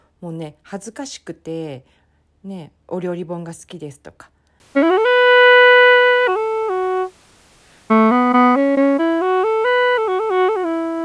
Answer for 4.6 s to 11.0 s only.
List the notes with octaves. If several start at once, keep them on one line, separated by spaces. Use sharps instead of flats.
C#4
E4
F#4
A4
B4
F#4
A4
F#4
A3
B3
B3
C#4
C#4
E4
F#4
A4
B4
A4
F#4
A4
F#4
A4
F#4
E4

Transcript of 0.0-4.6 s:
もうね恥ずかしくてねお料理本が好きですとか。